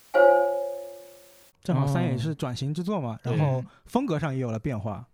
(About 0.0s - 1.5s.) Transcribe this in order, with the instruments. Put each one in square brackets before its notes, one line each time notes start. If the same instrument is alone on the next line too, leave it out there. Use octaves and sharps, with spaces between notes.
[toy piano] F4 C5 C#5 F5 G#5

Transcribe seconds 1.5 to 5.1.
正好三哦也是转型之作嘛，对然后风格上也有了变化。